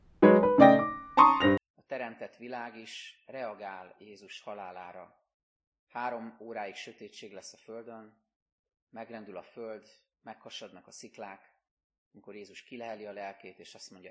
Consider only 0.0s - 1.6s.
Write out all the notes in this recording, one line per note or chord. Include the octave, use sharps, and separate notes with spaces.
F#3 G#3 B4 C#5
B4
C#3 A3 D5 D#5 G5 A#6
D6
A5 A#5 C6 C#6 D#6
G2 C5 A#6 F7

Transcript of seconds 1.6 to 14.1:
a teremtett világ is reagál Jézus halálára. Három óráig sötétség lesz a földön, megrendül a föld, meghasadnak a sziklák, amikor Jézus kileheli a lelkét, és azt mondja,